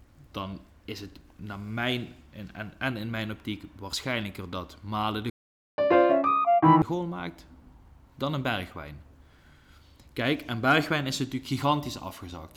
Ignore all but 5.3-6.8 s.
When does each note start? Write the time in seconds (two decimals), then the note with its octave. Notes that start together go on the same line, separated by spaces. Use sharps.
5.78 D5
5.90 F4 C5 D5
6.09 C#4 E5
6.24 D6 D#6
6.45 F5
6.62 D#3 E3 B5